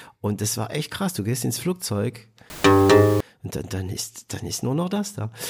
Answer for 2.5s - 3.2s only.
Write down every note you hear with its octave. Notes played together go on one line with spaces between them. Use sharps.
G2
G#2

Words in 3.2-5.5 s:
und dann, dann ist, dann ist nur noch das da.